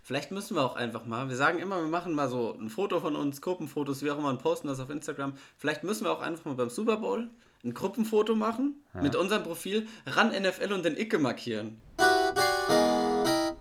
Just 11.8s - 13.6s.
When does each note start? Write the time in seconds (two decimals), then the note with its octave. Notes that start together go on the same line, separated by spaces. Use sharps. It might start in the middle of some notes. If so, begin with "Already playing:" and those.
11.99 E4 F#4 G4 B4
12.36 F#4 G4 D5 G#5 C6
12.69 E3 G#3 A#3 B3 A#4
13.25 E4 A#4 D#5 G5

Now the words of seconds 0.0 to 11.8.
Vielleicht müssen wir auch einfach mal, wir sagen immer, wir machen mal so ein Foto von uns, Gruppenfotos, wie auch immer, und posten das auf Instagram. Vielleicht müssen wir auch einfach mal beim Super Bowl ein Gruppenfoto machen ja. mit unserem Profil, ran NFL und den Icke markieren.